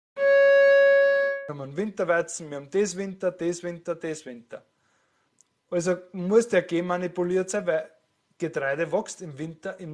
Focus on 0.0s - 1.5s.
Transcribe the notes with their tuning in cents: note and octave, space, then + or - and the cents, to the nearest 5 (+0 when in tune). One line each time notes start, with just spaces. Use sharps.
C#5 +5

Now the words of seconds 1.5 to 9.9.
haben einen Winterweizen, wir haben das Winter, das Winter, das Winter. Also muss der genmanipuliert sein, weil Getreide wächst im Winter im